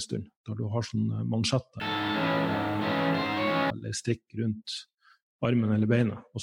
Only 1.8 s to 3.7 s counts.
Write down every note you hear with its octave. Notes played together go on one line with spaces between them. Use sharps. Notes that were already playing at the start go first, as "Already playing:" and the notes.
G#2 A4
E3 G#3 C#4
G#2
E3 G#3 C#4
G#2 C5
C#5
E3 G#3 C#4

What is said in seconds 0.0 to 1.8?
stund. Da du har sånn mansjett